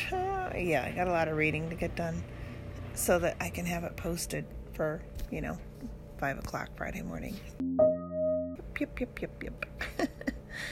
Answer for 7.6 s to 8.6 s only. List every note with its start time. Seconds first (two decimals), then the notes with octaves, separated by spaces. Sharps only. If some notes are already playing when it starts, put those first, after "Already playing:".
Already playing: F2
7.79 D#5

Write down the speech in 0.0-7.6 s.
Uh, yeah, I got a lot of reading to get done so that I can have it posted for, you know, 5 o'clock Friday morning.